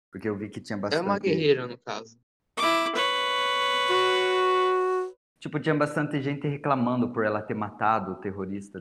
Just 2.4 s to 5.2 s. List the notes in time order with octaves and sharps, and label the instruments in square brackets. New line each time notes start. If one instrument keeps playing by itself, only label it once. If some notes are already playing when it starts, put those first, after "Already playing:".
[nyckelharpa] E4 D6
B4 C#5
[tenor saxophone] F#4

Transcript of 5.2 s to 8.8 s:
Tipo, tinha bastante gente reclamando por ela ter matado o terrorista.